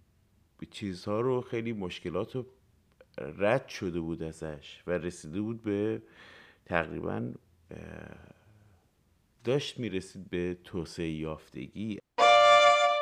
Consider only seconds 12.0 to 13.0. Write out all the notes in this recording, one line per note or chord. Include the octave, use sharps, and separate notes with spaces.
D5 F5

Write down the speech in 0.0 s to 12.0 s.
چیزها رو خیلی مشکلات رو رد شده بود ازش و رسیده بود به تقریبا داشت می‌رسید به توسعه یافتگی.